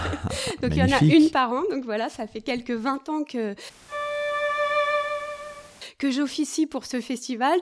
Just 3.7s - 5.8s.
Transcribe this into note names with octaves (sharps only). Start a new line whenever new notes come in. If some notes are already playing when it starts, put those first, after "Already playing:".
D5